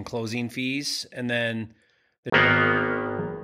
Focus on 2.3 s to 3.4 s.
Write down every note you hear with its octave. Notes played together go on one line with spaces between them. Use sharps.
G#1 D#3 A#3 B3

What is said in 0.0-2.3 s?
closing fees, and then the